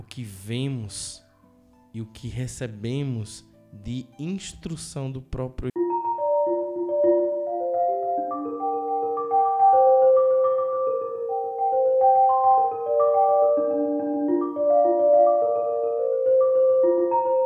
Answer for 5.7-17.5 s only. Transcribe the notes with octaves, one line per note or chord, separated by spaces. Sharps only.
F4
A#5
A#5
D5
A#5
F4
A#5
F4
D5
F4
F4
F4
F5
C5
F5
G4
F5
D4
D6
A#4
G5
A#4
G5
A#4
D6
G5
D6
G5
C5
C5
C5
D6
C5
D6
D6
C5
A#4
A#4
A#4
G5
A#4
G5
C5
C5
G5
G5
C6
G5
A#4
A#4
D5
D6
G5
D5
A#4
D4
D4
D4
D4
D4
F4
D6
D5
F5
F4
D5
F5
D6
A#4
A#4
A#4
A#4
C5
C5
C5
D6
C5
C5
F4
F4
A#5
C5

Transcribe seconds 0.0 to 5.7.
que vemos e o que recebemos de instrução do próprio